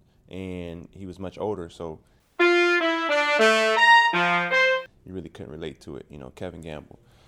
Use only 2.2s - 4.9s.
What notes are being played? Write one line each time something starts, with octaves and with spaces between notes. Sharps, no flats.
F4
E4
D4
A3
A#5
F3
C5